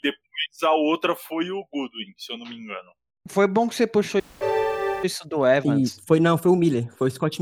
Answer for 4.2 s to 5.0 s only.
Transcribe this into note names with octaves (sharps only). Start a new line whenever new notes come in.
G4 A4 C#5 D5 A5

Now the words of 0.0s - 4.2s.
depois a outra foi o Goodwin, se eu não me engano. Foi bom que você puxou